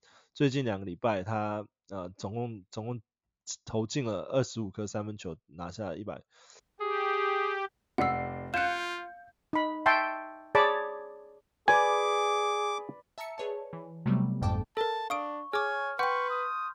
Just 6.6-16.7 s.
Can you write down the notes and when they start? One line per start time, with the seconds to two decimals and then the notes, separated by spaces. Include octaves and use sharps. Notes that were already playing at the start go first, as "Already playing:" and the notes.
6.80 G4 G#4
7.98 F1 D5 F#5 E6 C7
8.54 F4 F5 F#6 G6 C#7 E7
9.53 D#4 B5
9.86 E5 G5 A5 C6 C#6
10.55 G#4 C#5 D5 A5 B5 D6
11.68 G#4 B4 D5 G#5 D6
13.18 E5 A5 A#5 E6 C#7
13.38 G#4 B4 C#5 D5 A5
13.73 E3
14.06 C3 F#3 G3 A3 B3
14.42 G1 F2 G#2 G5 A5 D6
14.77 A4 A#4 A5
15.10 D4 F5 C#6 D#6 D7
15.53 G#4 C#5 G#5 D6 F6
15.99 B4 F#5 G5 C6 C#6 G6
16.30 D#6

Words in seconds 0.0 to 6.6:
最近两个礼拜他呃总共总共投进了二十五颗三分球，拿下了一百